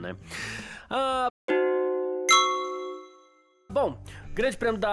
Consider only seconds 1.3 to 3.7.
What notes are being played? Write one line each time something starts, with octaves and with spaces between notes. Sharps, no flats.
D#4 F#4 C5
C#6 E6 C7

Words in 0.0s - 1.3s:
né? Ah,